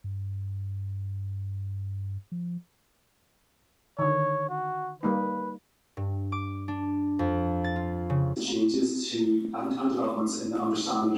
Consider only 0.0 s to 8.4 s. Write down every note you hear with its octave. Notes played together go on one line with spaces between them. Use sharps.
G2
F3
D3 D#3 C#5
F#4
G3 A#3 D#4 B4
G2
D6
D4
F2
A6
F4
C#3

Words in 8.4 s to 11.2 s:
of changes to and, and developments in the understanding